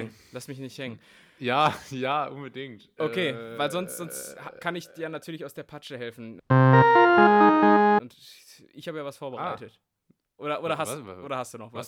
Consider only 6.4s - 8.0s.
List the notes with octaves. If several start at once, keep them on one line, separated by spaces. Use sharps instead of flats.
C3
A#4
F4
G#3
D#4
G#3